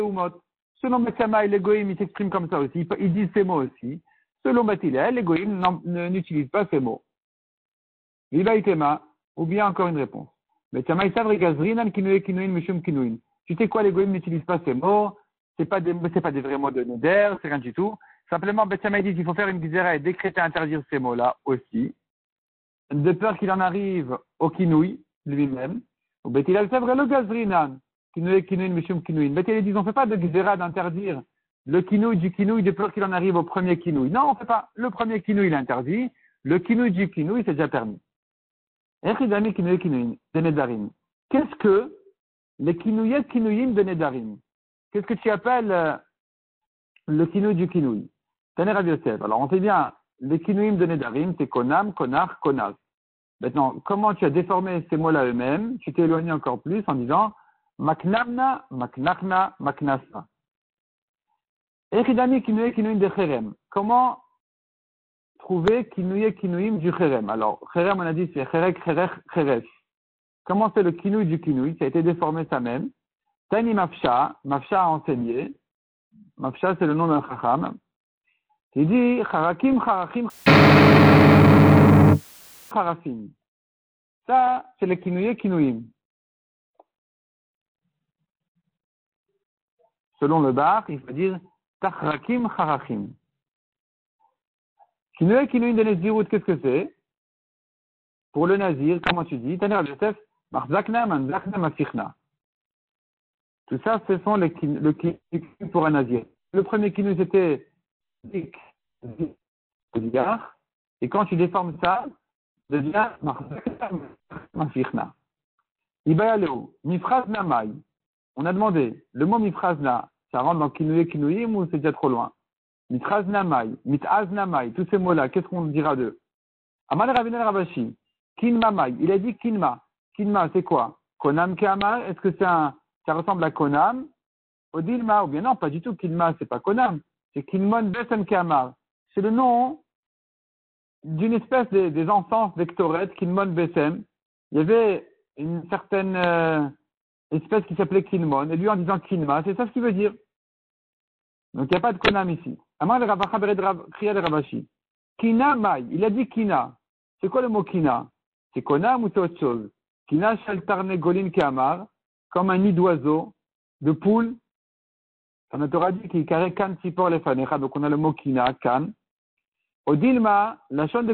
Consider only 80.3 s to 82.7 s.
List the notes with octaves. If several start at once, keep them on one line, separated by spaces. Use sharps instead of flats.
G2 D3 D#3 G#3 A3 C#4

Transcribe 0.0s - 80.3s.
Umot. Selon Bethsama, les Goïm, ils s'expriment comme ça aussi. Ils disent ces mots aussi. Selon Bethilel, les Goïm n'utilisent pas ces mots ou bien encore une réponse. Tu sais quoi, les goïms n'utilisent pas ces mots, c'est pas des, c'est pas des vrais mots de Neder, c'est rien du tout. Simplement, Bethsama dit qu'il faut faire une gizera et décréter interdire ces mots-là aussi, de peur qu'il en arrive au kinouï lui-même. Ou Bethilal vrai le gazrinan, kinouï, kinouï, mishum kinouï. Bethilal dit, on fait pas de gizera d'interdire le kinouï du kinouï de peur qu'il en arrive au premier kinouï. Non, on fait pas. Le premier kinouï, il est interdit. Le kinouï du kinouï, c'est déjà permis. Qu'est-ce que les kinouyettes kinouïm de Nedarim Qu'est-ce que tu appelles le kinouï du kinouï Alors on sait bien, les kinouïm de Nedarim, c'est konam, konar, konas. Maintenant, comment tu as déformé ces mots-là eux-mêmes? Tu t'es éloigné encore plus en disant maknamna, maknachna, maknasa. Kinouim. Comment trouver kinouye kinouim du cherem. Alors, cherem, on a dit, c'est cherek, cherech, cheresh. Comment c'est le kinouï du kinouï Ça a été déformé ça même. Tani Mafsha, Mafsha a enseigné. Mafsha, c'est le nom d'un chacham. Il dit, charakim, charachim,